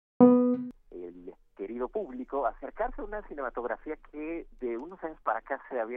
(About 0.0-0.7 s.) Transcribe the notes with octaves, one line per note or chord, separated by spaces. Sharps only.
B3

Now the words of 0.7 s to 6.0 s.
el querido público acercarse a una cinematografía que de unos años para acá se había